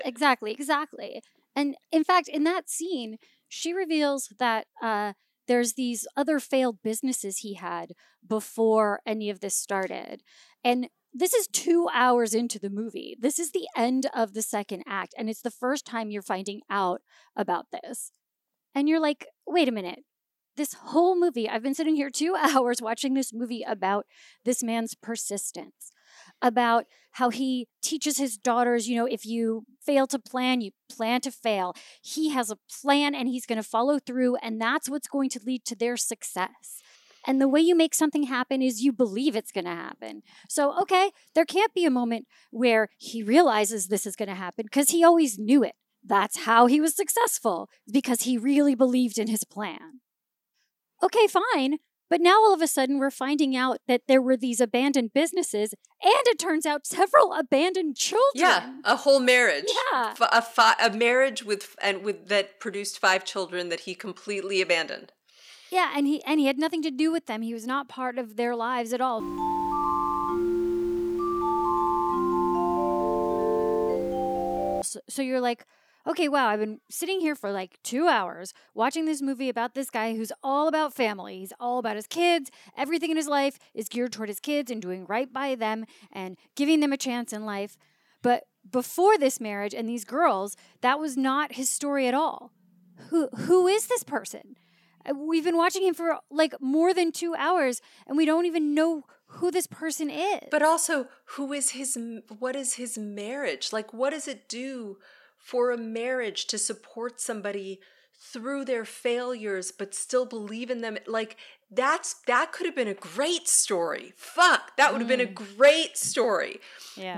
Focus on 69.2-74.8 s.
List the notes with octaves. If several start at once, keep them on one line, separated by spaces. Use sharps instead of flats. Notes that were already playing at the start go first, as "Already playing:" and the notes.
Already playing: G3 D4 F4 C6
A5
D6
C6
A3 F4
D6
A5
C6
A5
C6
G3 C4 F4 C6
A5
F5
D5
A4
G4
A4
G4
A4
G3 D4 F4 C5
G5
F5
D5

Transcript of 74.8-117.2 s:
So, so you're like, okay, wow, I've been sitting here for like two hours watching this movie about this guy who's all about family. He's all about his kids. Everything in his life is geared toward his kids and doing right by them and giving them a chance in life. But before this marriage and these girls, that was not his story at all. Who who is this person? Uh, we've been watching him for like more than two hours, and we don't even know who this person is. But also, who is his? What is his marriage like? What does it do for a marriage to support somebody through their failures but still believe in them like that's that could have been a great story fuck that would have been a mm. great story yeah.